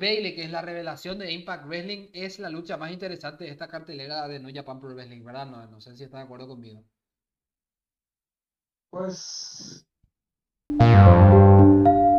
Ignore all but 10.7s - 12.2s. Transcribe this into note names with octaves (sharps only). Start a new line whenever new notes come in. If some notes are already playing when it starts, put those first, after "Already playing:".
Already playing: D4
A#2 F5
G2
F2 C5
G2
G4
D4
F5